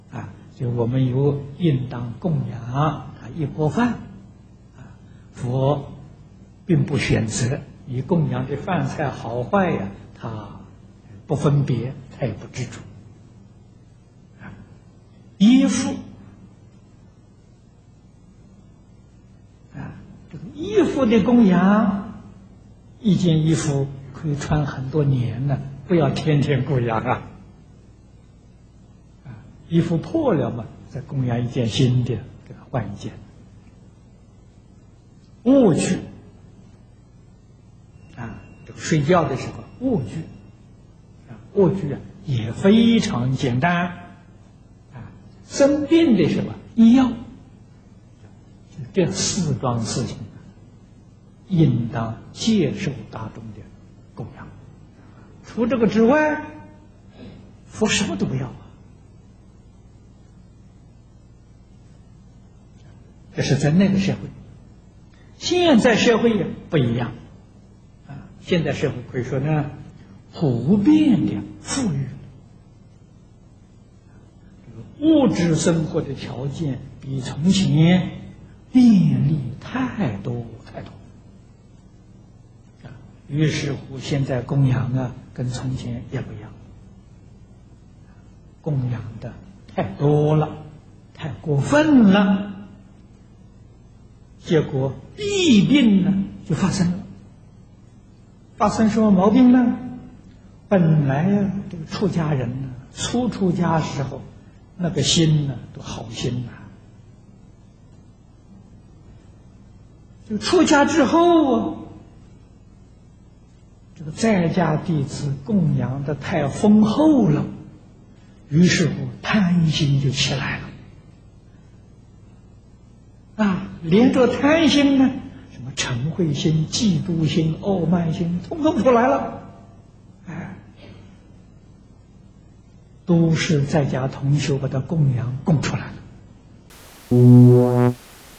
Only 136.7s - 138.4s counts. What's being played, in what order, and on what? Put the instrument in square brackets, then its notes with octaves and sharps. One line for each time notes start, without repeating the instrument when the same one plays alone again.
[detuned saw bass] B2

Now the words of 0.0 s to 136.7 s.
就我们有应当供养啊一锅饭，啊，佛并不选择你供养的饭菜好坏呀，他不分别，他也不执着。衣服啊，这个衣服的供养，一件衣服可以穿很多年呢，不要天天供养啊。衣服破了嘛，再供养一件新的，给他换一件。卧具啊，这个睡觉的时候卧具啊，卧具啊也非常简单啊。生病的时候医药，这四桩事情应当接受大众的供养。除这个之外，佛什么都不要。这是在那个社会，现在社会也不一样，啊，现在社会可以说呢，普遍的富裕，物质生活的条件比从前便利太多太多，啊，于是乎现在供养啊，跟从前也不一样，供养的太多了，太过分了。结果疫病呢就发生了，发生什么毛病呢？本来啊，这个出家人呢，初出家时候，那个心呢都好心呐。就出家之后啊，这个在家弟子供养的太丰厚了，于是乎贪心就起来了。啊，连着贪心呢，什么嗔恚心、嫉妒心、傲慢心，通通出来了，哎，都是在家同修把它供养供出来了，